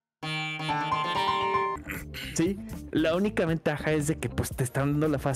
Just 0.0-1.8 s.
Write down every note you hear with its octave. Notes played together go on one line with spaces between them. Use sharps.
D#3
D#3
D3 A5
D#3
D#3 C6
F3
G3 A#5
C6
A#5
C6